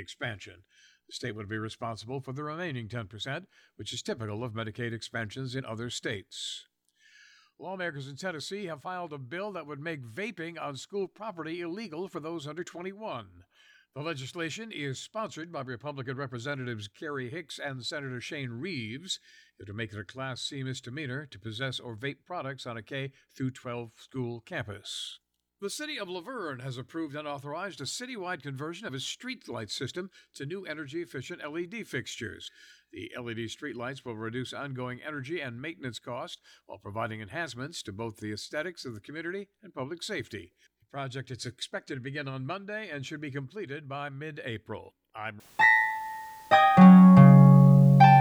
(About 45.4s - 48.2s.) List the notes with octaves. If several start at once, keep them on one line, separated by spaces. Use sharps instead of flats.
A5 A#6 B6
D#5 G5 D#6 G#6
F#3 C#4
C#3
G5 A5